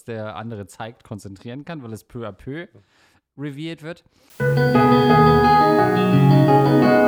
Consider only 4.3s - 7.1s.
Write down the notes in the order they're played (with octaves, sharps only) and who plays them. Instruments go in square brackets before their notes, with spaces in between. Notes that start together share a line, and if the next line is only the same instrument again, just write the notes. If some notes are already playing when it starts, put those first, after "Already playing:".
[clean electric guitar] C#2 [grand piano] B4
[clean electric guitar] B3 [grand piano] B4
[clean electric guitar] B2 [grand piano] G#4
[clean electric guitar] B3
[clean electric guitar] D#2 [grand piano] G#4
[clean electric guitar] B3
G#4
D#4
[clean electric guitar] B1 [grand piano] F#4
[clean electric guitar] F#3
C#3
D#4
[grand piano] C#4 [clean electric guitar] G#4
[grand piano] B3 [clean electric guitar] D#4
[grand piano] G#3 [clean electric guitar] F#4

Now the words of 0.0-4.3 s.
der andere zeigt, konzentrieren kann, weil es peu à peu revealed wird